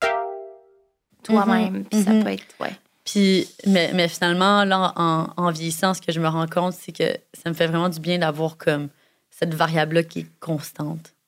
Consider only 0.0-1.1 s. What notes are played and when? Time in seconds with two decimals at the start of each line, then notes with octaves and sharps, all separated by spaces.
0.02 G4 A#4 E5 F5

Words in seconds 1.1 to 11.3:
toi-même, puis ça mhm. peut être. Ouais. Puis, mais, mais finalement, là, en, en vieillissant, ce que je me rends compte, c'est que ça me fait vraiment du bien d'avoir comme cette variable-là qui est constante.